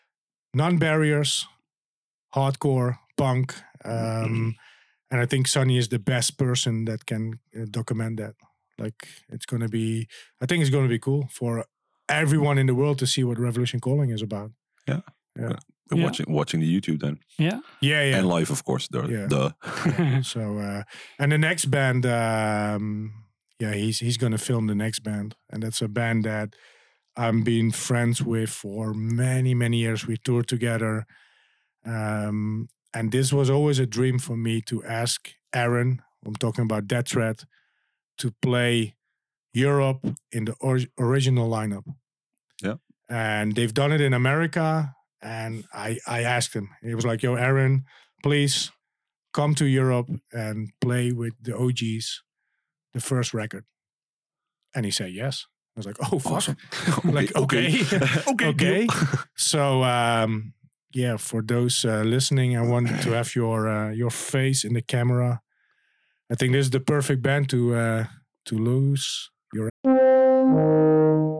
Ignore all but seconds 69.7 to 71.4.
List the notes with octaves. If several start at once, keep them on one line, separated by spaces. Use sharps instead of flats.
C4
D#3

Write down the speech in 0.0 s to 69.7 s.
non barriers, hardcore, punk. Um, and I think Sunny is the best person that can uh, document that. Like, it's going to be, I think it's going to be cool for everyone in the world to see what Revolution Calling is about. We're Yeah. watching watching the YouTube then Yeah. Yeah, yeah. and live of course. Duh. Yeah. Duh. so, uh, and the next band, um, yeah, he's he's going to film the next band, and that's a band that I'm been friends with for many many years. We toured together, um, and this was always a dream for me to ask Aaron. I'm talking about Death Threat to play Europe in the or- original lineup. Yeah. and they've done it in America. And I I asked him. He was like, "Yo, Aaron, please." come to Europe and play with the OGs, the first record? And he said yes. I was like, oh, fuck. Awesome. like, okay. okay. okay. so, um, yeah, for those uh, listening, I wanted to have your uh, your face in the camera. I think this is the perfect band to uh, to lose your